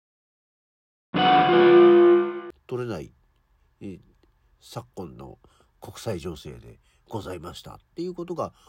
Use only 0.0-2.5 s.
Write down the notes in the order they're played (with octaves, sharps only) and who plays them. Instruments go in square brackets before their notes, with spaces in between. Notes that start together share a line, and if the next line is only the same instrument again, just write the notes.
[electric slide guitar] F2 D3 D4 B4 F#5
F4 B4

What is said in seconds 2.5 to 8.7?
取れない、昨今の国際情勢でございましたっていうことが、